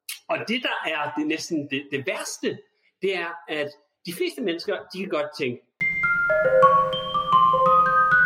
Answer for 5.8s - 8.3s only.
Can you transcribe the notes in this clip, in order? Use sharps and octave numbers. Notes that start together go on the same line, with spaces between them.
C7
F6
D#5
C5
C#6
G7
D6
C6
C5
D#6
G6
F#6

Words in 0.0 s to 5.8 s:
og det, der er det næsten det, det værste, det er, at de fleste mennesker, de kan godt tænke,